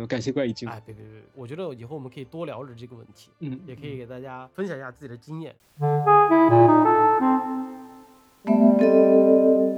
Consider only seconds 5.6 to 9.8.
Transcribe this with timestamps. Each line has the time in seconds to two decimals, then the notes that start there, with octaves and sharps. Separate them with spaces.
5.79 D3
6.07 G#4
6.31 E4
6.50 A#2
6.68 D#4
6.85 A4
7.20 C4
8.47 G3 A3 B3 E5
8.79 C4 A4 D#5